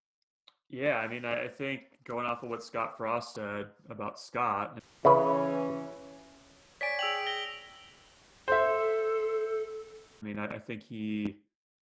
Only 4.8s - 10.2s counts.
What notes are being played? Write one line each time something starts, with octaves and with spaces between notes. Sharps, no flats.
C#3 E3 C#4 E4 B4
C#5 D5 G#5 B6 D7
G#4 G5 E6 F7 F#7
A#6 G7
A4 C5 E5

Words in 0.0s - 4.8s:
Yeah, I mean, I, think going off of what Scott Frost said about Scott, I